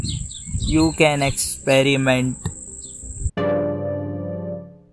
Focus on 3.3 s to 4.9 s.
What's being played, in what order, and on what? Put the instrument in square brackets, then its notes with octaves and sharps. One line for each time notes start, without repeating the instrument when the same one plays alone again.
[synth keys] G2 C#3 F3 D5